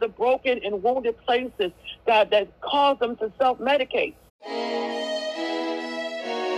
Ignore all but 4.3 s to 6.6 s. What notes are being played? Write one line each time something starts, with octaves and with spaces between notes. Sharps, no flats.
A#3 C#4 E4 G#4 D#5
D#5
B3 E4 G#4 E5
E5
A#3 D#4 F#4 C#5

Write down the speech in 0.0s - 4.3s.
the broken and wounded places, God, that cause them to self-medicate.